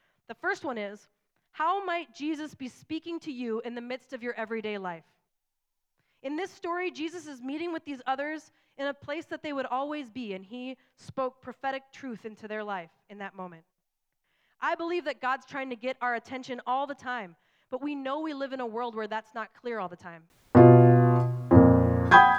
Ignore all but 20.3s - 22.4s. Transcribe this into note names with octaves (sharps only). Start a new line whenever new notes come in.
B2 F4
F2 A#2
F#5 G5 B5 D#6 G6 G#6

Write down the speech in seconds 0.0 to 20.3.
The first one is How might Jesus be speaking to you in the midst of your everyday life? In this story, Jesus is meeting with these others in a place that they would always be, and he spoke prophetic truth into their life in that moment. I believe that God's trying to get our attention all the time, but we know we live in a world where that's not clear all the time,